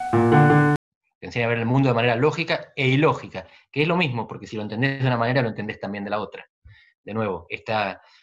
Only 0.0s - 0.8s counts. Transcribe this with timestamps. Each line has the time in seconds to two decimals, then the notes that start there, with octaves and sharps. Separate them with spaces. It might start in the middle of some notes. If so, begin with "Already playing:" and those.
Already playing: F#5
0.13 A#2
0.32 D3 F#5
0.50 D3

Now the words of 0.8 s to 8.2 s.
Te enseña a ver el mundo de manera lógica e ilógica, que es lo mismo, porque si lo entendés de una manera, lo entendés también de la otra. De nuevo, esta,